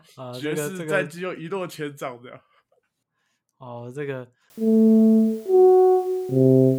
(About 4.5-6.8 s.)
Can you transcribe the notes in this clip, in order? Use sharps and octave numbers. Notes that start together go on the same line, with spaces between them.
A3
F#4
C3